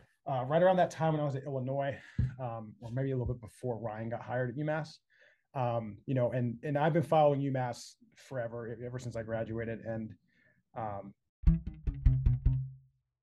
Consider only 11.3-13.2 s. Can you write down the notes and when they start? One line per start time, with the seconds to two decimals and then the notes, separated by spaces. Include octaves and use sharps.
11.47 E3
11.67 D#3
11.87 C#3
12.06 C3
12.26 B2
12.46 C3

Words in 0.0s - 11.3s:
uh, right around that time when I was at Illinois, um, or maybe a little bit before Ryan got hired at UMass. Um, you know, and and I've been following UMass forever, ever since I graduated, and um,